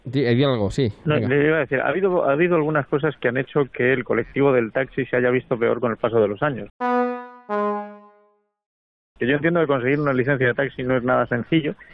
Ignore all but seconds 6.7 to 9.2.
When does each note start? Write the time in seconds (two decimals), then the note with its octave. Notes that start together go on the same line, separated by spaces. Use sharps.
6.81 B3
7.50 G#3